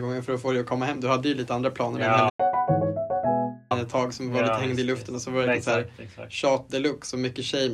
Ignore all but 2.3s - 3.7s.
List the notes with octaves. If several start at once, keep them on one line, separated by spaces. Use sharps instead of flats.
C#5 F#5
F#5 B5
G#2 E3 G#3 C#5 F#5
C#5
E5
C#5 F#5
B2 G#3 B3 E5 G#5